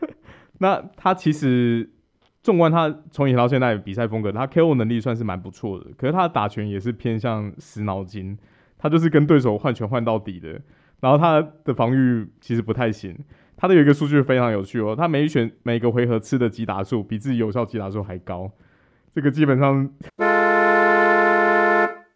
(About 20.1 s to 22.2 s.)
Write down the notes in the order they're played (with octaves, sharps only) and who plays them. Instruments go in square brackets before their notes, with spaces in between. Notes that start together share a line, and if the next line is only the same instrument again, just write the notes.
[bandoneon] G#3 F4 A4